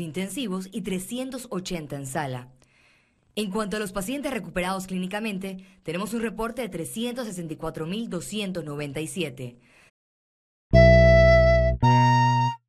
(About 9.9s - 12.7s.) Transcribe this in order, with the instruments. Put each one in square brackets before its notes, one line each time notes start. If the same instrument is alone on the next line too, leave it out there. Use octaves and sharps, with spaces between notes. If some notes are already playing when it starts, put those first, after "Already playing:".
[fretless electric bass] B1 [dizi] E5
[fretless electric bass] B2 [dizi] A#5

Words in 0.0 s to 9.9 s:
intensivos y 380 en sala. En cuanto a los pacientes recuperados clínicamente, tenemos un reporte de 364.297.